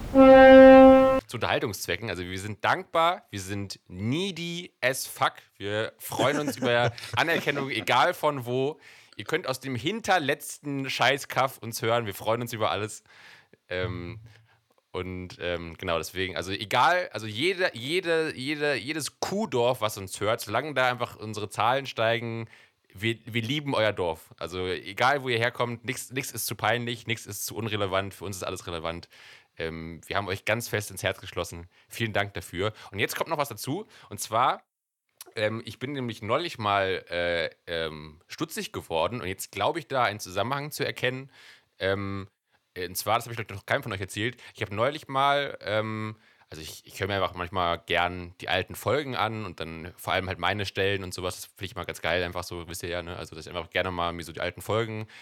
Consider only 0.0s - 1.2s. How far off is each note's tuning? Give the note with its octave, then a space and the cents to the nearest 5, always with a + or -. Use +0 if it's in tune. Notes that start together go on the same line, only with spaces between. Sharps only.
C4 +15